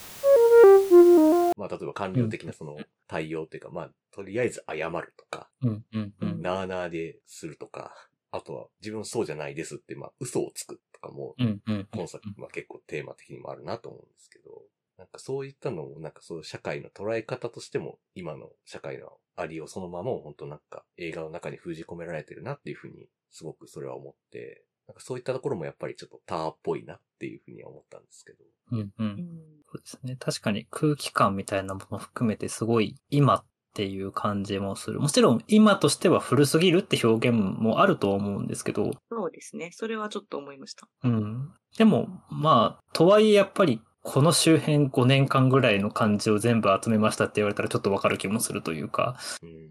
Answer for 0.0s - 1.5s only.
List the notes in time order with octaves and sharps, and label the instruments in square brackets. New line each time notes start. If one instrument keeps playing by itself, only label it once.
[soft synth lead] C#5
A#4
A#4
G4
F4
F4
D#4
F4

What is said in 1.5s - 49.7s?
まあ例えば官僚的なその対応っていうか、まあとりあえず謝るとか、うん。うん。うん。なーなーでするとか、あとは自分そうじゃないですって、まあ嘘をつくとかも、うん。うん。今作、まあ結構テーマ的にもあるなと思うんですけど、なんかそういったのもなんかそういう社会の捉え方としても今の社会のありをそのままを本当なんか映画の中に封じ込められてるなっていうふうにすごくそれは思って、なんかそういったところもやっぱりちょっとターっぽいなっていうふうには思ったんですけど。うん。う。うんん。そうですね。確かに空気感みたいなものも含めてすごい今っていう感じもする。もちろん今としては古すぎるって表現もあると思うんですけど、そうですね。それはちょっと思いました。うん。でも、まあ、とはいえやっぱりこの周辺5年間ぐらいの感じを全部集めましたって言われたらちょっとわかる気もするというか、うん、